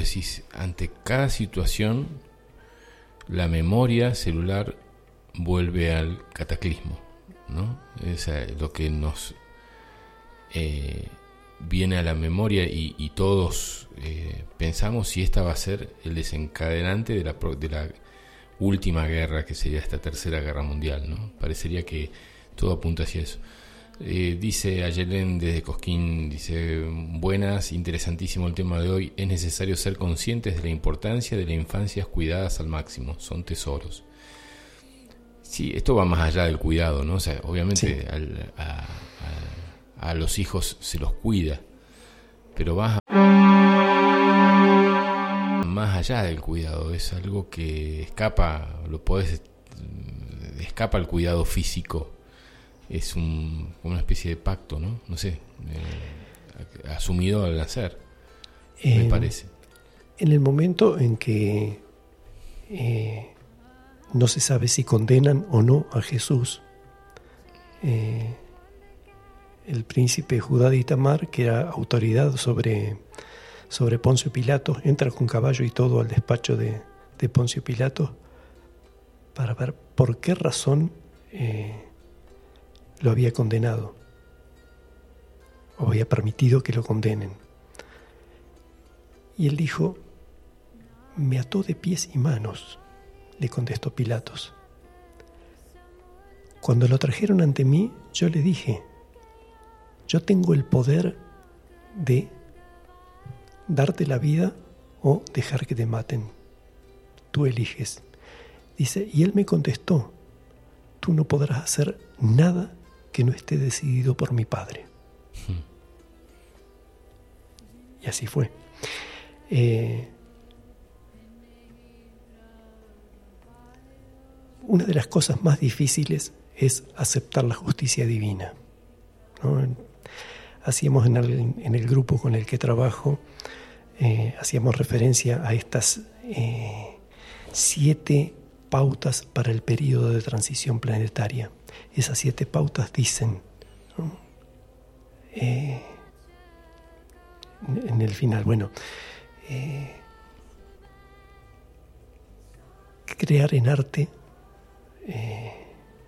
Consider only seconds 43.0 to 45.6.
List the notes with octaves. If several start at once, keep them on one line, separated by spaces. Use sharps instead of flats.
G3 C#4